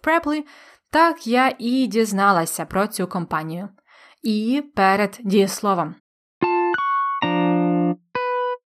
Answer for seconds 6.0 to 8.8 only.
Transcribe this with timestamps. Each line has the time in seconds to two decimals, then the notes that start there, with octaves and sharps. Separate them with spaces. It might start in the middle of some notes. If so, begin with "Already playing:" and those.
6.42 F4 A5
6.74 C#6 F#6
7.22 F3 D4 A#5
8.15 B4